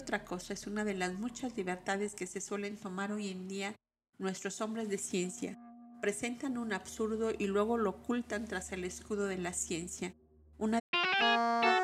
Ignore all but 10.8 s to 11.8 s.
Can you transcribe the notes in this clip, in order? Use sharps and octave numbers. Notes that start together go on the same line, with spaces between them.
F4
F#4
G4
A#3 G#4
F#4 A4